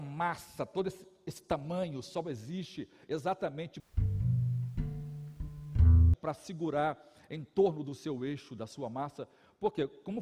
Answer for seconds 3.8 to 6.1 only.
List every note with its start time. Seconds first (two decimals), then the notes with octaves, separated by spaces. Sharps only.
3.97 G2 D3
4.20 B2 F3
4.77 D3 A#3
5.40 D3
5.75 E2 A2